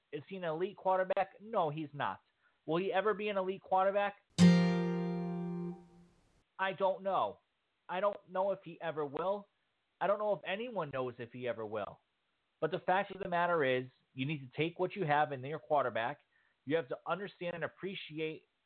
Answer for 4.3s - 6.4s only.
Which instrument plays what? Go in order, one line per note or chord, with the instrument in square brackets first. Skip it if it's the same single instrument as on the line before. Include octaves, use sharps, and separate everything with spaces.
[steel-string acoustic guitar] F3 F4 G4 A#4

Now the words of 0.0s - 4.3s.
Is he an elite quarterback? No, he's not. Will he ever be an elite quarterback?